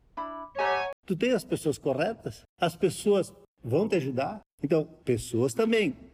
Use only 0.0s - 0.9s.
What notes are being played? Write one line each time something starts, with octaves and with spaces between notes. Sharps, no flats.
D4 E4 B5
A3 G4 C#5 D#5 F#5 G#5 A#5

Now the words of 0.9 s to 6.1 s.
Tu tem as pessoas corretas? As pessoas vão te ajudar? Então, pessoas também